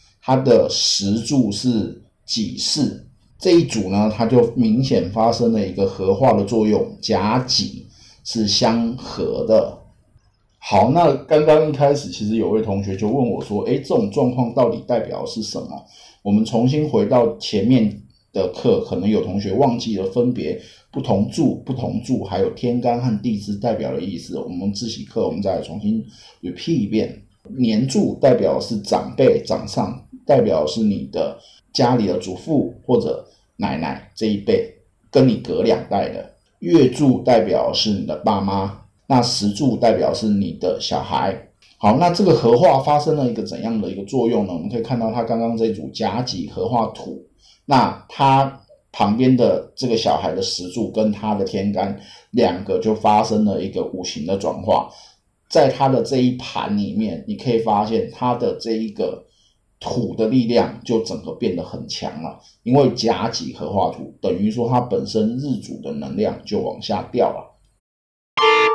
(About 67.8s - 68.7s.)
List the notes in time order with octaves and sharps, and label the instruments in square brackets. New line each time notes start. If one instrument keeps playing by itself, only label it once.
[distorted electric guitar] E4 C6 [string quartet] A4 A#4 A5 [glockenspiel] D6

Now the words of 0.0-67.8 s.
它的时柱是己巳，这一组呢，它就明显发生了一个合化的作用，甲己是相合的。好，那刚刚一开始，其实有位同学就问我说：“诶，这种状况到底代表是什么？”我们重新回到前面的课，可能有同学忘记了分别不同柱、不同柱，还有天干和地支代表的意思。我们自习课我们再重新 repeat 一遍：年柱代表是长辈、长上，代表是你的家里的祖父或者奶奶这一辈，跟你隔两代的；月柱代表是你的爸妈。那石柱代表是你的小孩，好，那这个合化发生了一个怎样的一个作用呢？我们可以看到，它刚刚这组甲己合化土，那他旁边的这个小孩的石柱跟他的天干两个就发生了一个五行的转化，在他的这一盘里面，你可以发现他的这一个土的力量就整个变得很强了，因为甲己合化土，等于说它本身日主的能量就往下掉了。